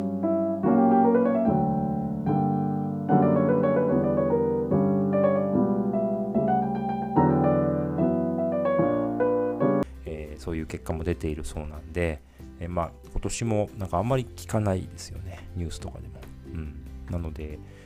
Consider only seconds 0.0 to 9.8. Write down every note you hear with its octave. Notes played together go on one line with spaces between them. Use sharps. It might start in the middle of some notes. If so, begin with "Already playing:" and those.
Already playing: G2 F#3 C#4
E4
B1 A#2 A#3 C#4 F#4
G4
G4
A#4
B4
C#5
E5
E1 D2 D3 F#3 G5
G2 D3 A#3 G5
F#2 D3 G3 A#3 C#4 F#5
D5
C#5
B4
C#5
B4
E2 D3 G3 B3 D4 C#5
D5
C#5
A#4
G2 D3 G3 C#4 C#5
D5
C#5
D5
C#2 B2 G3 B3
E5
D2 C#3 G3 E5
F#5
G5
G5
G5
G5
E2 D3 F#3 B3 A#5
G5
D5
F#2 E3 B3 E5
E5
D5
C#5
A#1 A#2 A#3 D4
B4
C#3 G3 B3 D4 C#5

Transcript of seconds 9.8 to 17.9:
えー、そういう結果も出ているそうなんで、えー、まあ今年もなんかあんまり聞かないですよねニュースとかでも。うんなので、